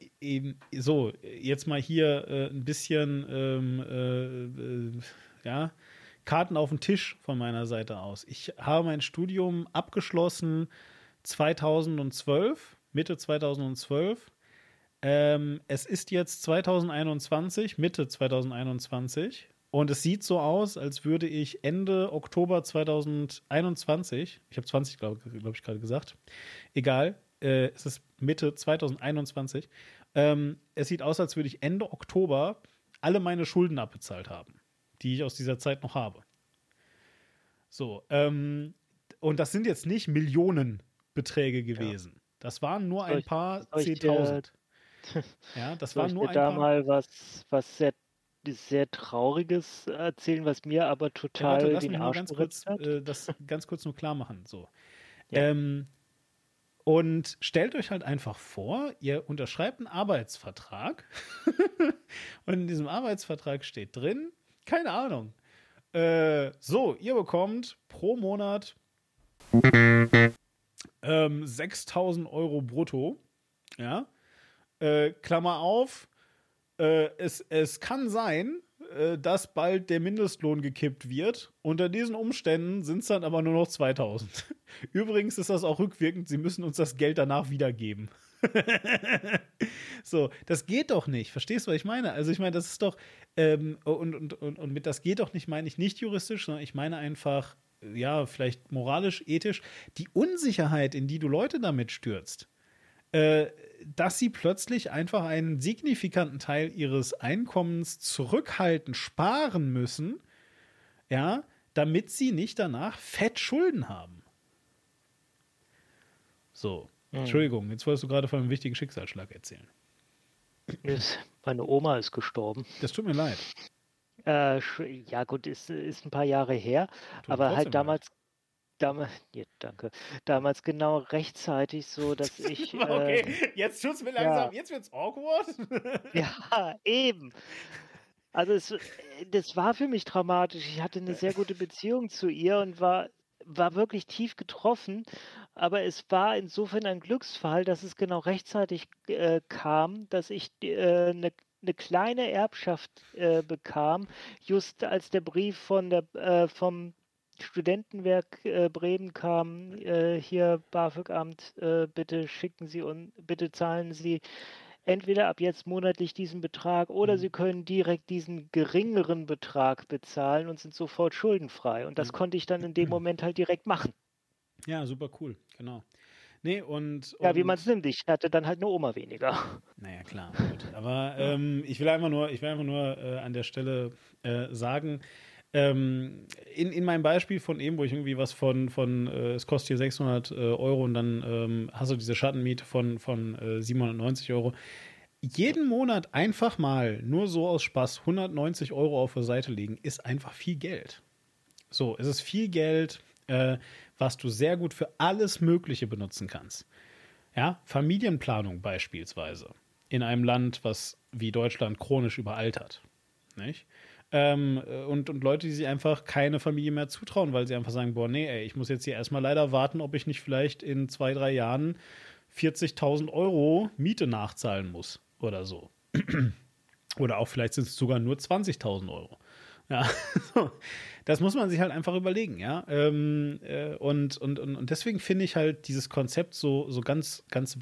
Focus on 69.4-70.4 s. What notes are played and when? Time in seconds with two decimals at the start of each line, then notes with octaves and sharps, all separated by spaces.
69.54 A#2
69.64 C3
69.73 A#2
70.13 A#2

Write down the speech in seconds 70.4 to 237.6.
ähm, 6000 Euro brutto, ja, äh, Klammer auf, äh, es, es kann sein, äh, dass bald der Mindestlohn gekippt wird. Unter diesen Umständen sind es dann aber nur noch 2000. Übrigens ist das auch rückwirkend, sie müssen uns das Geld danach wiedergeben. so, das geht doch nicht. Verstehst du, was ich meine? Also, ich meine, das ist doch, ähm, und, und, und, und mit das geht doch nicht, meine ich nicht juristisch, sondern ich meine einfach, ja, vielleicht moralisch, ethisch, die Unsicherheit, in die du Leute damit stürzt äh, dass sie plötzlich einfach einen signifikanten Teil ihres Einkommens zurückhalten, sparen müssen, ja, damit sie nicht danach fett Schulden haben. So, mhm. Entschuldigung, jetzt wolltest du gerade von einem wichtigen Schicksalsschlag erzählen. Meine Oma ist gestorben. Das tut mir leid. Äh, ja, gut, ist, ist ein paar Jahre her, tut aber halt damals, Damals, ja, danke. Damals genau rechtzeitig so, dass ich. okay, äh, jetzt tut's mir langsam, ja. jetzt wird's awkward. ja, eben. Also es, das war für mich traumatisch. Ich hatte eine sehr gute Beziehung zu ihr und war, war wirklich tief getroffen. Aber es war insofern ein Glücksfall, dass es genau rechtzeitig äh, kam, dass ich äh, eine eine kleine Erbschaft äh, bekam, just als der Brief von der, äh, vom Studentenwerk äh, Bremen kam, äh, hier BAföG-Amt, äh, bitte schicken Sie und bitte zahlen Sie entweder ab jetzt monatlich diesen Betrag oder mhm. Sie können direkt diesen geringeren Betrag bezahlen und sind sofort schuldenfrei. Und das mhm. konnte ich dann in dem Moment halt direkt machen. Ja, super cool, genau. Nee, und, und ja, wie man es nimmt. Ich hatte dann halt eine Oma weniger. Naja, klar. Gut. Aber ähm, ich will einfach nur, ich will einfach nur äh, an der Stelle äh, sagen, ähm, in, in meinem Beispiel von eben, wo ich irgendwie was von, von äh, es kostet hier 600 äh, Euro und dann ähm, hast du diese Schattenmiete von, von äh, 790 Euro. Jeden Monat einfach mal nur so aus Spaß 190 Euro auf der Seite legen, ist einfach viel Geld. So, es ist viel Geld, äh, was du sehr gut für alles Mögliche benutzen kannst. Ja, Familienplanung beispielsweise in einem Land, was wie Deutschland chronisch überaltert. Nicht? Ähm, und, und Leute, die sich einfach keine Familie mehr zutrauen, weil sie einfach sagen, boah, nee, ey, ich muss jetzt hier erstmal leider warten, ob ich nicht vielleicht in zwei, drei Jahren 40.000 Euro Miete nachzahlen muss oder so. oder auch vielleicht sind es sogar nur 20.000 Euro. Ja, das muss man sich halt einfach überlegen, ja. Ähm, äh, und, und, und deswegen finde ich halt dieses Konzept so, so ganz, ganz